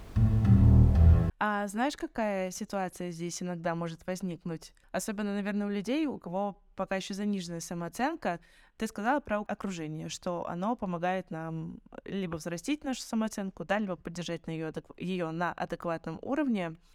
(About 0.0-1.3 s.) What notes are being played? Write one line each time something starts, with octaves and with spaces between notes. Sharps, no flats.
A2
D#1
E2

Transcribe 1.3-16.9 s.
А знаешь, какая ситуация здесь иногда может возникнуть? Особенно, наверное, у людей, у кого пока еще заниженная самооценка. Ты сказала про окружение, что оно помогает нам либо взрастить нашу самооценку, да, либо поддержать ее, ее на адекватном уровне.